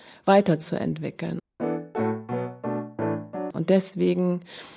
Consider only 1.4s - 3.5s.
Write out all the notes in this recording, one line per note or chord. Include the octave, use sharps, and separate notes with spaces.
E3 B3 D4 A4
A2 A3 F#4 A4
B2 F#3 B3
B2 A3 D4
A2 E3 A3 D4
F#3 D4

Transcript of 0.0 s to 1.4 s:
weiterzuentwickeln.